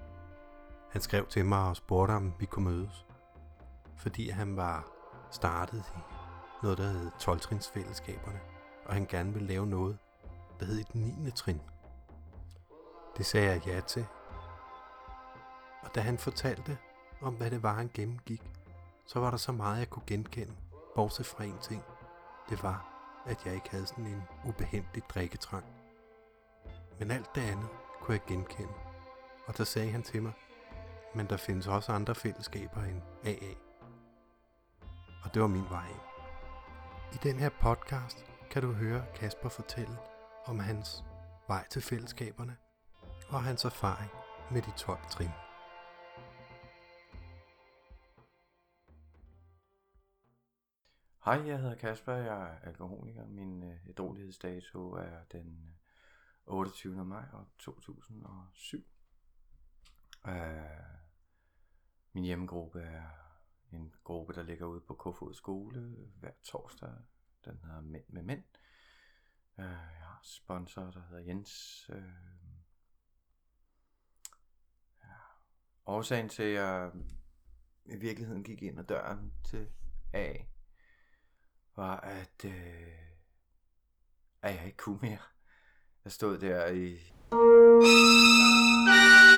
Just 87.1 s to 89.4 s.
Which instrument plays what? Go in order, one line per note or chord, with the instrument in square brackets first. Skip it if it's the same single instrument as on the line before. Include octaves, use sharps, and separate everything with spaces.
[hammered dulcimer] A#3
[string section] D#6 E6
[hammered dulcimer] F#5
[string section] G4 A#6 [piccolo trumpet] F#6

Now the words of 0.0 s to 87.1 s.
Han skrev til mig og spurgte, om vi kunne mødes, fordi han var startet i noget, der hed 12-trins fællesskaberne og han gerne ville lave noget, der hed et 9. trin. Det sagde jeg ja til. Og da han fortalte om, hvad det var, han gennemgik, så var der så meget, jeg kunne genkende, bortset fra en ting. Det var, at jeg ikke havde sådan en ubehændelig drikketrang. Men alt det andet kunne jeg genkende. Og der sagde han til mig, men der findes også andre fællesskaber end AA. Og det var min vej ind. I den her podcast kan du høre Kasper fortælle om hans vej til fællesskaberne og hans erfaring med de 12 trin. Hej, jeg hedder Kasper, jeg er alkoholiker. Min øh, ædrolighedsdato er den øh, 28. maj 2007. Uh, øh, min hjemmegruppe er en gruppe, der ligger ude på Kofod skole hver torsdag den hedder Mænd med Mænd. Øh, jeg har sponsor, der hedder Jens. Øh, ja. Årsagen til, at jeg i virkeligheden gik ind ad døren til A, var, at, øh, at jeg ikke kunne mere. Jeg stod der i,